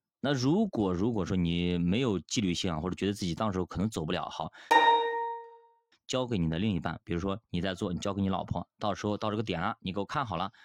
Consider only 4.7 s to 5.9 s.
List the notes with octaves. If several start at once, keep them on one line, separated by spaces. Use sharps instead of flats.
A#4 A#5